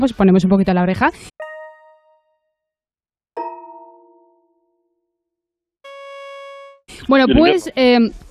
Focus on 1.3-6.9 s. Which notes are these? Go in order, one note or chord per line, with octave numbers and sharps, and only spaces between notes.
D#5 A#5
E4 F4 A#4 E5 A5 A#5
C#5